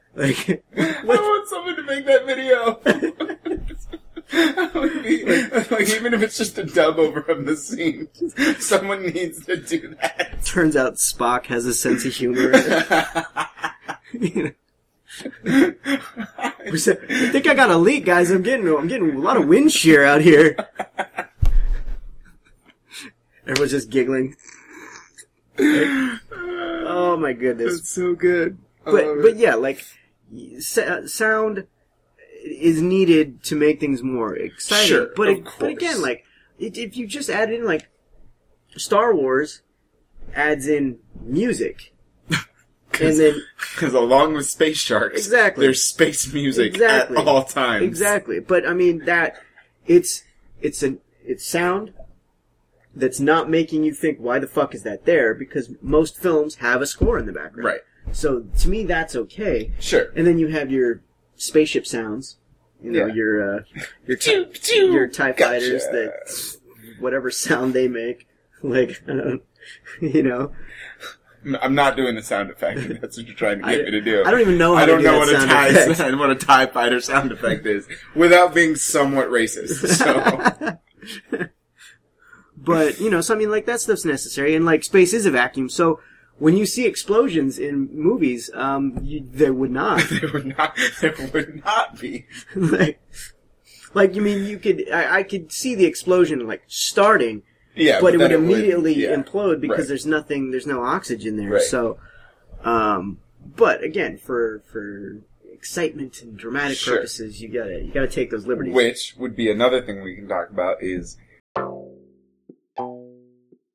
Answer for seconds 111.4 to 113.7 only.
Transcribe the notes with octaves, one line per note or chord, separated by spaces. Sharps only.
C2 C3 F4 A4 C#5 A5
B2 G5 A5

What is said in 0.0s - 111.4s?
Like I want someone to make that video. Be- like, even if it's just a dub over of the scene, someone needs to do that. turns out Spock has a sense of humor. You know? We said, I think I got a leak, guys. I'm getting, I'm getting a lot of wind shear out here. Everyone's just giggling. Oh my goodness! That's so good. I But but yeah, like sound is needed to make things more exciting. Sure, but it- but again, like it, if you just add in like Star Wars adds in music, and then Because along with Space Sharks, Exactly. there's space music Exactly. at all times. Exactly. But I mean that it's it's an it's sound that's not making you think why the fuck is that there because most films have a score in the background. Right. So to me that's okay. Sure. And then you have your spaceship sounds. You know, Yeah. your uh your your TIE fighters that whatever sound they make. Like I don't you know. I'm not doing the sound effect. if That's what you're trying to get I- me to do. I don't even know how I to don't do know that what a sound tie effect. what a tie fighter sound effect is without being somewhat racist. So But you know, so I mean, like that stuff's necessary, and like space is a vacuum. So when you see explosions in movies, um, you, there would not. there would not there would not be. like, like you mean you could? I, I could see the explosion like starting, Yeah, but it would then immediately yeah. implode because Right. there's nothing, there's no oxygen there. Right. So, um, but again, for for excitement and dramatic Sure. purposes, you gotta you gotta take those liberties. Which would be another thing we can talk about is